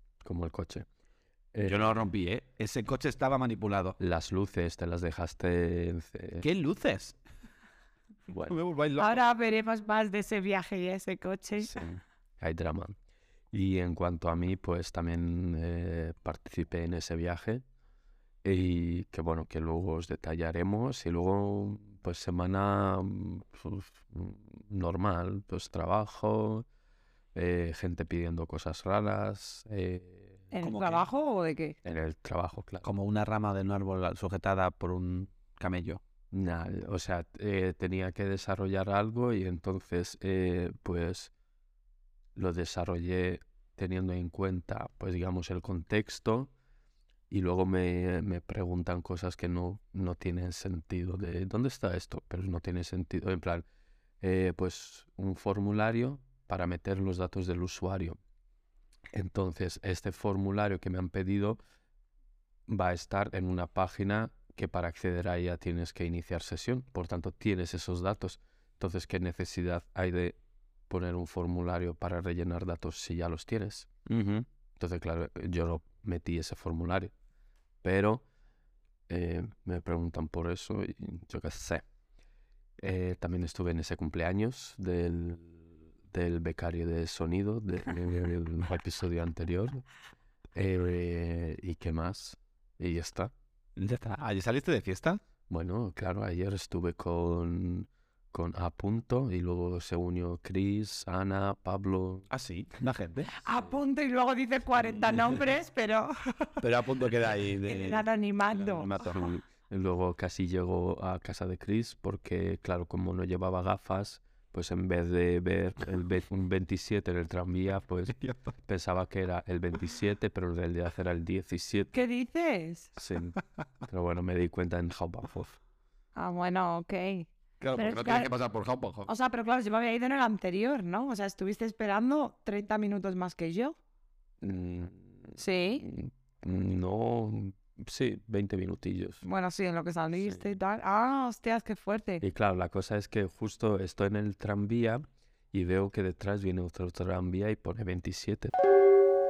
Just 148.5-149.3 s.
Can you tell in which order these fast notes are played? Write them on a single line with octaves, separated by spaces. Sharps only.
F#5 C#5 G4